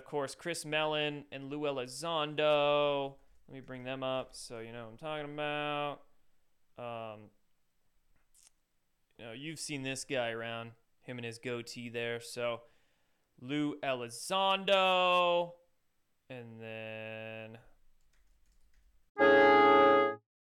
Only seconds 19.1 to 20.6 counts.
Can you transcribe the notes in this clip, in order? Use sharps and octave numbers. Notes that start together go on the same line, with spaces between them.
A2 C#4 D4 G#4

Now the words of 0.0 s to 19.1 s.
course Chris Mellon and Lou Elizondo. Let me bring them up so you know what I'm talking about. Um, you know, you've seen this guy around, him and his goatee there. So Lou Elizondo, and then